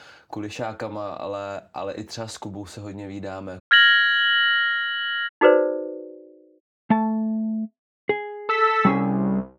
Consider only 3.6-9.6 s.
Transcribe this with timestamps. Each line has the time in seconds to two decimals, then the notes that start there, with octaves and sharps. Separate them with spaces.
3.71 F6 G#6 A#6 F#7
5.41 D#4 F#4 G#4 B4 C5 D5
6.90 A3 A5
8.09 G#4
8.49 A4 E6 B6
8.85 C2 G3 C#4 G#4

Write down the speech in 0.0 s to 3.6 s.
kulišákama, ale, ale i třeba s Kubou se hodně vídáme.